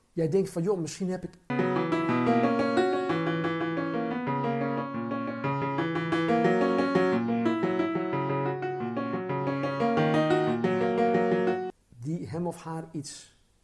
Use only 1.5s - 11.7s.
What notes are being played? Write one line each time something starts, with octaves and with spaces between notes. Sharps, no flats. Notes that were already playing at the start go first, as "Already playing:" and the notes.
Already playing: C#3 B3
F#3
E3
E4
B2
A#3
C#4
C#4
F#4
C#4
E3
E3
E3
E3
C#4
A#3
B3
C#3
A#3
C#4
C#4
A#2
C#4
C#4
C#3
C#3
E3
E3
E3
A#3
F#3
C#4
C#4
F#3
A#2
A#3
E4
F#3
E4
F#3
C#3
C#3
F#4
F#4
A#2
C#4
F#3
C#3
C#4
C#4
A#3
D#3
D#4
F#4
A#2
F#3
A#3
A#3
F#3
F#3
F#4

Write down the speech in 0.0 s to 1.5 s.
jij denkt van, joh, misschien heb ik